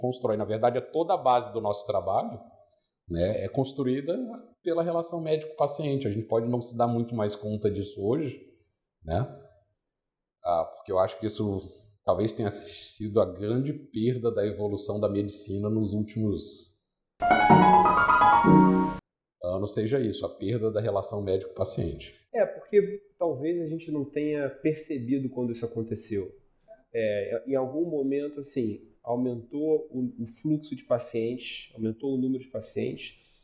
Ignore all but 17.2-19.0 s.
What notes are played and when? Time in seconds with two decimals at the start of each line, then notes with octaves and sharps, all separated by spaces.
17.22 F5
17.31 F#5
17.40 G#5
17.49 F2 D#3 F#3 F#5 A#5
17.61 G#5 B5
17.73 G#5 B5
17.85 B5 D#6
17.97 C#6 F6
18.08 B5 D#6
18.21 G#5 B5
18.32 A#5 C#6
18.44 F#2 D#3 F#3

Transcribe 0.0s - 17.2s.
constrói. Na verdade, é toda a base do nosso trabalho né, é construída pela relação médico-paciente. A gente pode não se dar muito mais conta disso hoje, né? Ah, porque eu acho que isso talvez tenha sido a grande perda da evolução da medicina nos últimos